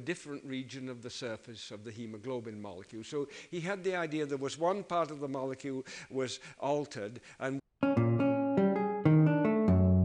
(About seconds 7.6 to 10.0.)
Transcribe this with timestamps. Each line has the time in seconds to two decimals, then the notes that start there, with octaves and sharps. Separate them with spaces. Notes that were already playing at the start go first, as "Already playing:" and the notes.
7.83 C#4
7.97 A#2
8.20 C#4
8.57 G3
8.76 G#4
9.05 D#3
9.26 D4
9.45 A3
9.68 F#2